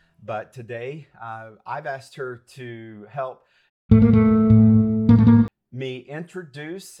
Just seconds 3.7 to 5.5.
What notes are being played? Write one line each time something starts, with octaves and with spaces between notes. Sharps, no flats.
A2 A3
A#3
A3
A2
A2 A#3
A3
A#3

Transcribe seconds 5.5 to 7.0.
me introduce